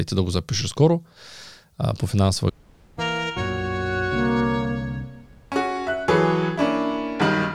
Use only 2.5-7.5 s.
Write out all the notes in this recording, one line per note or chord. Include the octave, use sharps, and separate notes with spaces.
E3 A#3 A#4
B1 F#2 A#2 F#4 C#5
C2 D3 A#3
C#4 F#4
E5 F#6
E3 F#3 G#4 A4 B4 C#5
A#3 C#4 D4 E4
B1 G2 D#3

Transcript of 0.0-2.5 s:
и ти да го запишеш скоро, а, по финансова